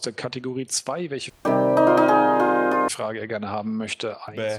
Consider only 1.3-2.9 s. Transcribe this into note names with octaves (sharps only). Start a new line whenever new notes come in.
C3 D#3 G3 G4
D#4
F4
D#4
G#4
F4
F4